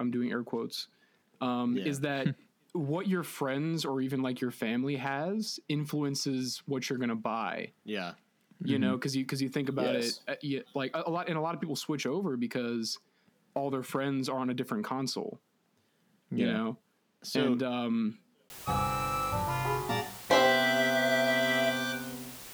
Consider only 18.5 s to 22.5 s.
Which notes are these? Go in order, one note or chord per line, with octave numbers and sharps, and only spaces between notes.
G1 C3 G3 C4 F#5 G#5 D6 E6
F2 G#2 F#3 D4
C3 F4 B5
F#4 G#4 B5
A#2 G3 B3 D5 F5 A5 A#5
C3 B3 G4 C5 E5 G5 D6 F#6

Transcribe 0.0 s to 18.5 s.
I'm doing air quotes. Um, Yeah. Is that what your friends or even like your family has influences what you're gonna buy? Yeah. you know because you because you think about Yes. it uh, yeah, like a, a lot and a lot of people switch over because all their friends are on a different console you Yeah. know So and um